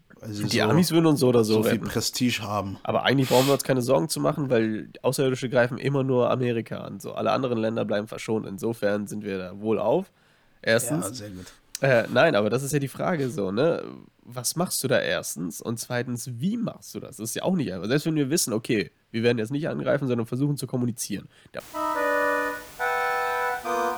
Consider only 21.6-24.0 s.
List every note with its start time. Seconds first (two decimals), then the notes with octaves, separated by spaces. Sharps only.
21.74 D#4 E5 B5
21.95 D4 B4 D5 D#5
22.80 B4 E5 F#5 G5 A5
23.65 A#3 B3 F4 D6 D#6 G6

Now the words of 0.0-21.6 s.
Sie die so, Amis würden uns so oder so, so viel retten. Prestige haben. Aber eigentlich brauchen wir uns keine Sorgen zu machen, weil Außerirdische greifen immer nur Amerika an. So, alle anderen Länder bleiben verschont. Insofern sind wir da wohl auf. Ja, Erstens. sehr gut. äh, nein, aber das ist ja die Frage so, ne? Was machst du da erstens? Und zweitens, wie machst du das? Das ist ja auch nicht einfach. Selbst wenn wir wissen, okay, wir werden jetzt nicht angreifen, sondern versuchen zu kommunizieren, da